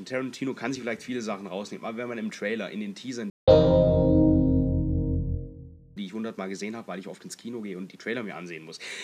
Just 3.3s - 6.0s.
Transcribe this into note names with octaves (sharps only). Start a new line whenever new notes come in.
F1 E2 E3 C4 D#4 A#4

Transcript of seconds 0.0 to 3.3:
Tarantino kann sich vielleicht viele Sachen rausnehmen, aber wenn man im Trailer, in den Teasern,